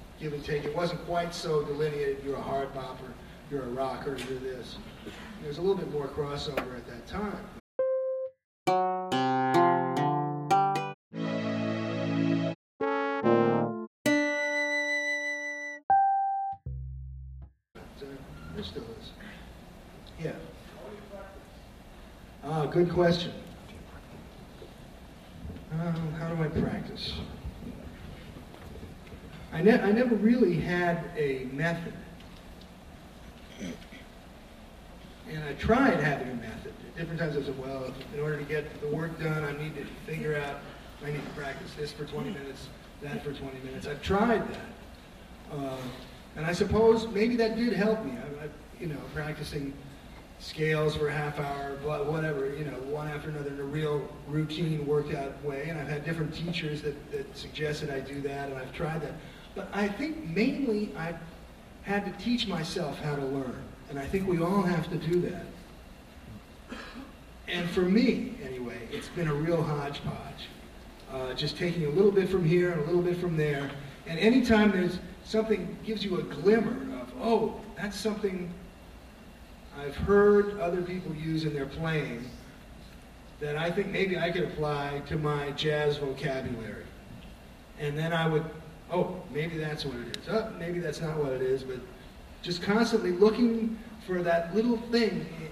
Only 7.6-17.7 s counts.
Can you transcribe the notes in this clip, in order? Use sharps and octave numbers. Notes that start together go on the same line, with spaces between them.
C5
F#3
C3
F3
D3
G3
B4
A2 E3 C#4 D#5 E5
C#4 A4
A#2 D#3 A3 C4 F4
D4 B6
G5
C2